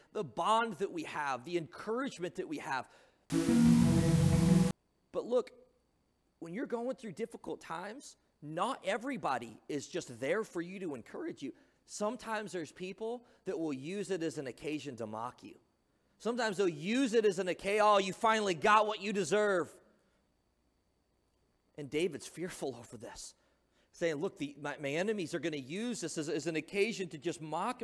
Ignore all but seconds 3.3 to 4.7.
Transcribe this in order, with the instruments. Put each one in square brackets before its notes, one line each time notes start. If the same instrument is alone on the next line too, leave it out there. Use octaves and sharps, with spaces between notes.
[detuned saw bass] E3 [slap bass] C#4
[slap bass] A#3
A#1
[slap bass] F#1 [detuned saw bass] E3
[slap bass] D3
F#1
B1
F#3